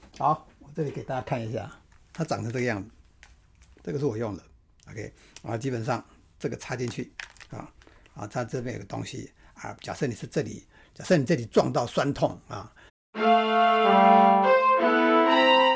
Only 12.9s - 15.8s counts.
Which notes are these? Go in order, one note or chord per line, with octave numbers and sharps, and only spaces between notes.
A3 F5
G3
C5
B3 E4 A4
C4 A#5 B5